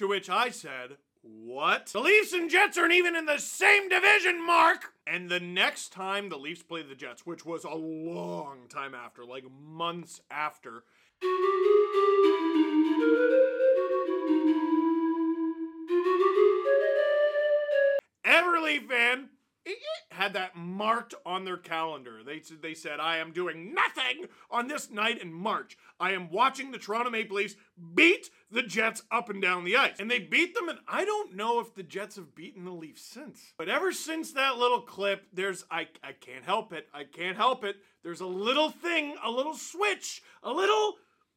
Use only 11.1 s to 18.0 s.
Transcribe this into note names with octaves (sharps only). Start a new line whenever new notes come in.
F#4
G4
G#4
G4
E4
D#4
E4
A#4
B4
C5
C5
F#4
F#4
E4
D#4
E4
F4
F#4
G4
G#4
C#5
D#5
D5
C#5